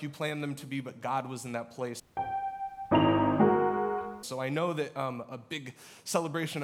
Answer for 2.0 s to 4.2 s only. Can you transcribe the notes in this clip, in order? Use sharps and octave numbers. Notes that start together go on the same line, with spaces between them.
G5
G#1 D#4 E4 A#5 F7
G#3 F#4 A#4